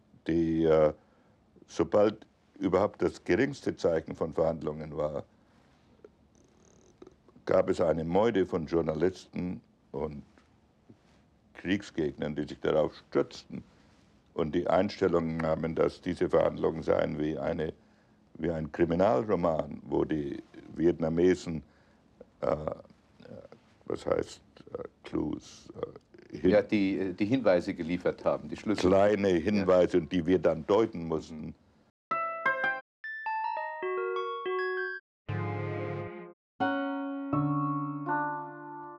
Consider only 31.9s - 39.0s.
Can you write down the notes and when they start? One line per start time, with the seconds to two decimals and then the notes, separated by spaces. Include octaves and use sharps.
32.11 E5
32.46 C5
32.64 G5
33.04 A6
33.26 A5
33.44 A#5
33.57 D#5
33.83 F#4
33.97 A#4
34.16 C#6
34.46 F#4
34.59 G#6
34.77 G6
35.29 G#2 D3 F3 G#3
36.60 C#4 F#5 A#5
37.33 D3 C#6 E6
38.06 D4 F4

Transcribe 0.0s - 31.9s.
die, äh, sobald überhaupt das geringste Zeichen von Verhandlungen war, gab es eine Meute von Journalisten und Kriegsgegnern, die sich darauf stürzten und die Einstellungen nahmen, dass diese Verhandlungen seien wie, eine, wie ein Kriminalroman, wo die Vietnamesen, äh, äh was heißt äh, Clues, äh, hin ja, die, die Hinweise geliefert haben, die Schlüssel. Kleine Hinweise, ja. die wir dann deuten mussten.